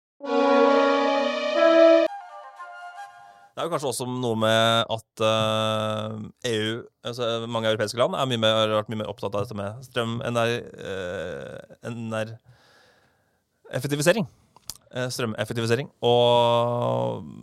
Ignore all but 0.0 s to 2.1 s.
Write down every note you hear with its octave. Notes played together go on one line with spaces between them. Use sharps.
B3 C#4 A#4 B4
D5 D#5
E4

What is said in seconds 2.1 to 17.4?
Det er jo kanskje også noe med at uh, EU, altså mange europeiske land, mye mer, har vært mye mer opptatt av dette med strøm, NR, eh, NR effektivisering. Uh, strømeffektivisering. Og